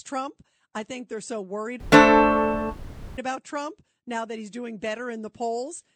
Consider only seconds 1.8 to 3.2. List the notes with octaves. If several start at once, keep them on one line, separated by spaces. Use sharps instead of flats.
A3 D4 A4 C5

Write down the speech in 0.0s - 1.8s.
Trump. I think they're so worried